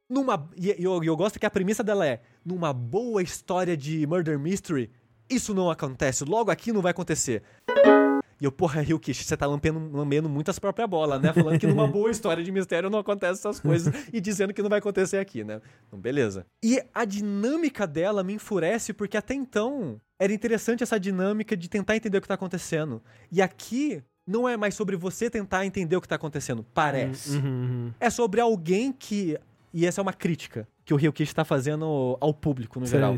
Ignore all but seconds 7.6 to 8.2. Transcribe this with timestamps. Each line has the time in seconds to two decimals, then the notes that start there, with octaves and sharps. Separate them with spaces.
7.68 B4
7.76 C#5
7.84 C#4 G#4 B4 D#5